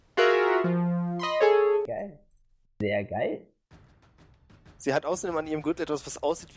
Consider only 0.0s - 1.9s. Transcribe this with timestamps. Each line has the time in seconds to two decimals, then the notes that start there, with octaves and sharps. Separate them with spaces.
0.17 F4 F#4 G#4 A#4 E5
0.64 F3
1.19 D#5 B5 C6
1.40 G#4 A4 C#5